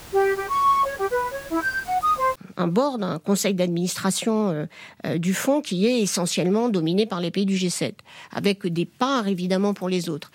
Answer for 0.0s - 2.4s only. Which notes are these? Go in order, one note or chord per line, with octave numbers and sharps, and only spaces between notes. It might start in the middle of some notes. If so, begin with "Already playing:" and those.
G4
G4
C#6
C#5
G4
B4
C#5
E4
G6
F#5
D#6
C5